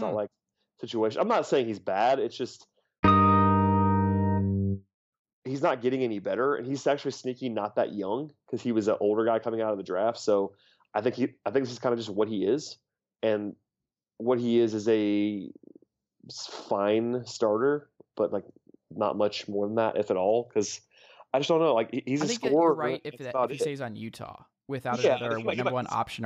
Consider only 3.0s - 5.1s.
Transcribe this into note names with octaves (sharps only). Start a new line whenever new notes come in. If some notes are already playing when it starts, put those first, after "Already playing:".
G2 D#4 A#4 D#6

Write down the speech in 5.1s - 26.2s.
he's not getting any better, and he's actually sneaky not that young because he was an older guy coming out of the draft. So I think he, I think this is kind of just what he is, and what he is is a fine starter, but like not much more than that, if at all. Because I just don't know. Like he's I a think scorer. right if, that, if he stays on Utah without yeah, another number might, one option